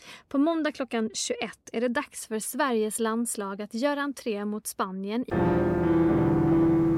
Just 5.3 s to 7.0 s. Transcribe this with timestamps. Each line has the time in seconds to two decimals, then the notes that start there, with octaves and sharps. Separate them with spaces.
5.31 E2 B2 F3 G3 D4
5.57 F3
5.83 E3
6.09 E2 B2 D3 G3 D4
6.47 E3